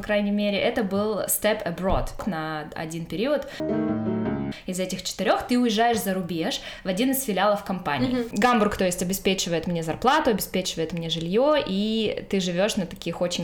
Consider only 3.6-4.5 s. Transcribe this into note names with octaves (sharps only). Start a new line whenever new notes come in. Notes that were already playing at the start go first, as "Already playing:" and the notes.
Already playing: D#2 D#4
D#3 A3
A2
F#3 A3
C#2